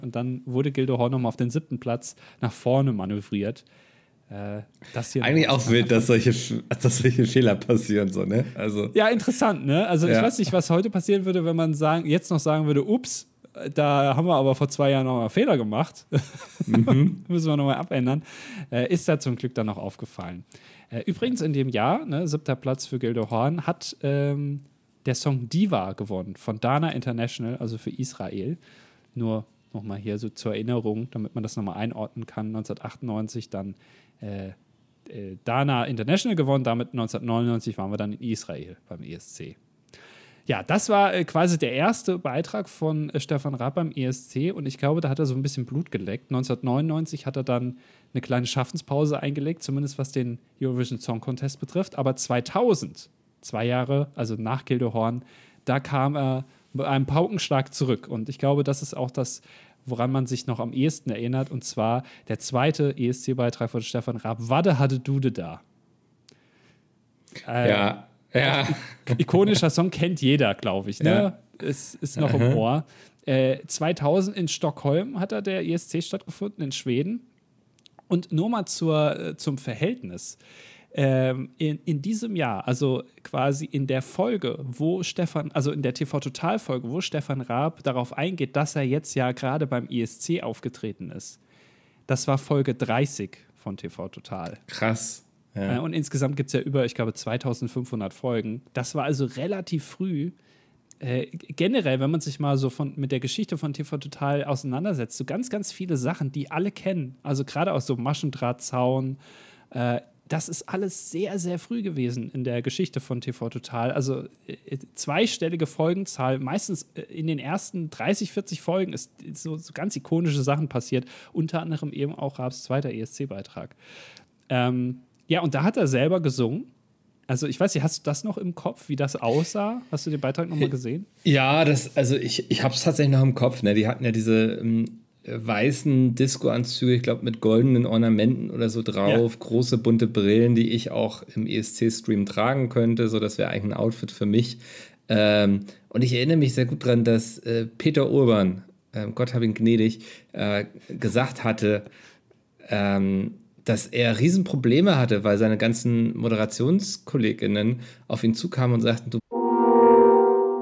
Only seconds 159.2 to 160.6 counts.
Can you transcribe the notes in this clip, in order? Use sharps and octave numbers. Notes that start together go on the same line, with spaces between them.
A#3 B3 F4 G4 A#4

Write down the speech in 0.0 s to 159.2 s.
und dann wurde Gildo Horn nochmal auf den siebten Platz nach vorne manövriert. Äh, das hier Eigentlich auch wild, dass solche, dass solche Fehler passieren, so, ne? Also, Ja, interessant, ne? Also ich Ja. weiß nicht, was heute passieren würde, wenn man sagen, jetzt noch sagen würde, ups, da haben wir aber vor zwei Jahren nochmal Fehler gemacht. Mhm. Müssen wir nochmal abändern. Äh, ist da zum Glück dann noch aufgefallen. Äh, übrigens in dem Jahr, ne, siebter Platz für Gildo Horn, hat ähm, der Song Diva gewonnen von Dana International, also für Israel. Nur nochmal hier so zur Erinnerung, damit man das nochmal einordnen kann. 1998 dann äh, äh, Dana International gewonnen, damit 1999 waren wir dann in Israel beim ESC. Ja, das war äh, quasi der erste Beitrag von äh, Stefan Raab beim ESC und ich glaube, da hat er so ein bisschen Blut geleckt. 1999 hat er dann eine kleine Schaffenspause eingelegt, zumindest was den Eurovision Song Contest betrifft. Aber 2000, zwei Jahre, also nach Gildehorn, da kam er mit einem Paukenschlag zurück. Und ich glaube, das ist auch das, woran man sich noch am ehesten erinnert. Und zwar der zweite ESC-Beitrag von Stefan Raab. Wade hatte Dude da. Äh, ja, ja. Ikonischer Song kennt jeder, glaube ich. Ne? Ja. Ist, ist noch Aha. im Ohr. Äh, 2000 in Stockholm hat er der ESC stattgefunden, in Schweden. Und nur mal zur, äh, zum Verhältnis. Ähm, in, in diesem Jahr, also quasi in der Folge, wo Stefan, also in der TV-Total-Folge, wo Stefan Raab darauf eingeht, dass er jetzt ja gerade beim ESC aufgetreten ist, das war Folge 30 von TV Total. Krass. Ja. Äh, und insgesamt gibt es ja über, ich glaube, 2500 Folgen. Das war also relativ früh. Äh, generell, wenn man sich mal so von, mit der Geschichte von TV Total auseinandersetzt, so ganz, ganz viele Sachen, die alle kennen. Also gerade aus so Maschendrahtzaun, äh, das ist alles sehr, sehr früh gewesen in der Geschichte von TV Total. Also äh, zweistellige Folgenzahl, meistens äh, in den ersten 30, 40 Folgen ist so, so ganz ikonische Sachen passiert, unter anderem eben auch Raabs zweiter ESC-Beitrag. Ähm, ja, und da hat er selber gesungen. Also ich weiß nicht, hast du das noch im Kopf, wie das aussah? Hast du den Beitrag nochmal gesehen? Ja, das, also ich, ich habe es tatsächlich noch im Kopf. Ne? Die hatten ja diese ähm, weißen Disco-Anzüge, ich glaube mit goldenen Ornamenten oder so drauf, ja. große bunte Brillen, die ich auch im ESC-Stream tragen könnte. So, das wäre eigentlich ein Outfit für mich. Ähm, und ich erinnere mich sehr gut daran, dass äh, Peter Urban, äh, Gott hab ihn gnädig, äh, gesagt hatte, ähm, dass er Riesenprobleme hatte, weil seine ganzen Moderationskolleginnen auf ihn zukamen und sagten, du